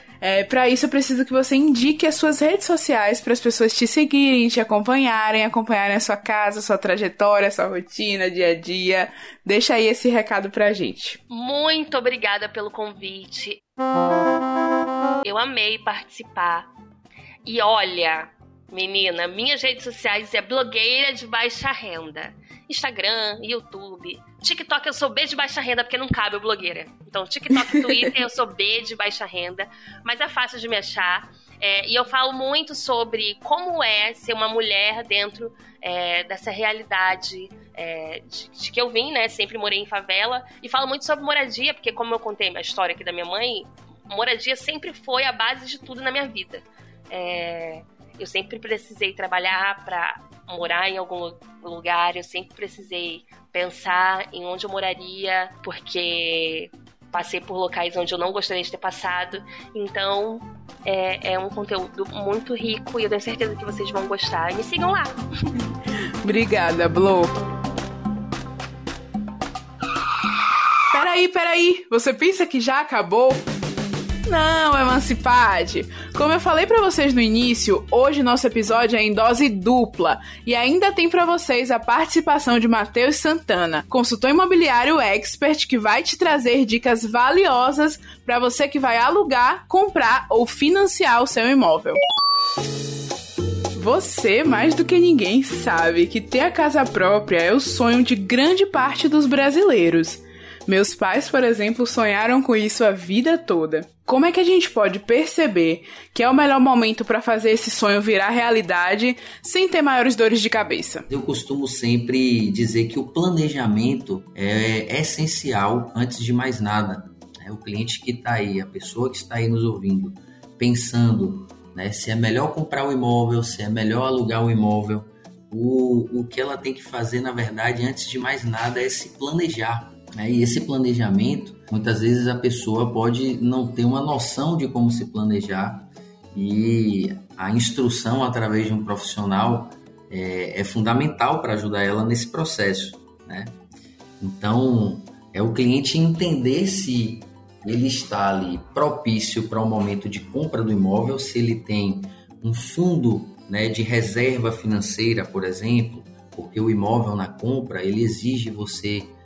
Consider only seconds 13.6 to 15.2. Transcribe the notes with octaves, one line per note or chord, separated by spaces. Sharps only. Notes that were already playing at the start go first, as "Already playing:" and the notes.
C4
F3
E4
C4
C4
E4
C4
C4
C#4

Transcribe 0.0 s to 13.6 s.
É, para isso, eu preciso que você indique as suas redes sociais para as pessoas te seguirem, te acompanharem, acompanharem a sua casa, a sua trajetória, a sua rotina, dia a dia. Deixa aí esse recado pra gente. Muito obrigada pelo convite.